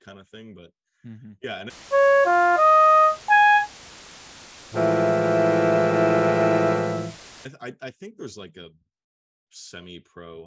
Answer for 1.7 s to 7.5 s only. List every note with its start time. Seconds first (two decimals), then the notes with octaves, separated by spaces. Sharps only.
1.93 C#5
2.25 F4
2.58 D#5
3.30 G#5
4.74 A2 E3 F3 G#3 E5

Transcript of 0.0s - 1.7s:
kind of thing. But Mhm. yeah, and